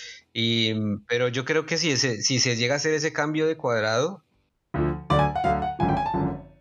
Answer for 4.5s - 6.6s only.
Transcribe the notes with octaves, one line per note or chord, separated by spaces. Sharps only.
D2 D3 F3
D2 D3 F#3 D5
G#5
F#5
D2 D3 F#3 F5
F#5
G#1 F#2 D3 F3 G#5
G5
G#5
A5
G#1 F#2 D3 F3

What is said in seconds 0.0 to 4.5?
Y, pero yo creo que si, ese, si se llega a hacer ese cambio de cuadrado